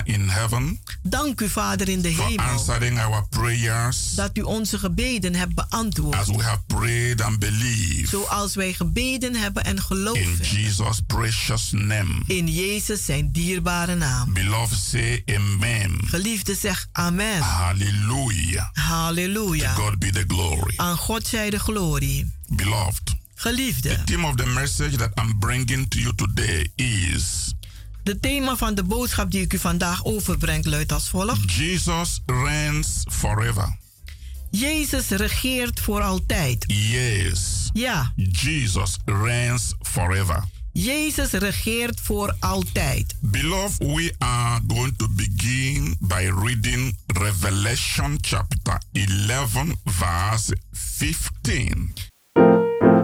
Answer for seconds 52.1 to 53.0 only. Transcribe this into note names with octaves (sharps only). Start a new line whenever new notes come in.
A2 F3 A3 C4 A#4
A2 F3 A3 C4 A#4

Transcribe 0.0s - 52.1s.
in heaven, Dank u, Vader in de for hemel. answering our prayers Dat u onze gebeden hebt beantwoord. as we have prayed and believed. Zoals wij gebeden hebben en In geloven. Jesus' precious name. In Jezus zijn dierbare naam. Beloved, say amen. Geliefde, zeg amen. Hallelujah. Halleluja. To God be the glory. Aan God zij de glorie. Beloved, Geliefde. the theme of the message that I'm bringing to you today is De thema van de boodschap die ik u vandaag overbreng luidt als volgt. Jesus reigns forever. Jezus regeert voor altijd. Yes. Ja, Jesus reigns forever. Jezus regeert voor altijd. Beloved, we are going to begin by reading Revelation chapter 11, verse 15.